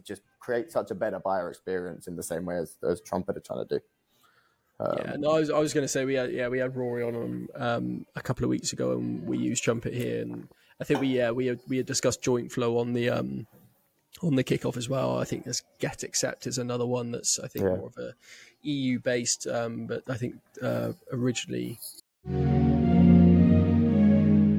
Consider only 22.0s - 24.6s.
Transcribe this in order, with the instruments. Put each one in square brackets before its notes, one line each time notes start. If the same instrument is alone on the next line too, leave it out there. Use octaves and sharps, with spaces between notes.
[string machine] D#2 C#3 F#3 A#3 F#4
F2 C#3 F3 A#3 F5
F#2 D#3 A#3 D#5
F#2 D#3 G#3 C#5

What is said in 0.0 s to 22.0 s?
it just creates such a better buyer experience in the same way as, as Trumpet are trying to do. Um, yeah, no, I was, I was going to say we had yeah we had Rory on um, a couple of weeks ago and we used Trumpet here and I think we yeah we had, we had discussed joint flow on the um, on the kickoff as well. I think there's GetAccept is another one that's I think yeah. more of a EU based, um, but I think uh, originally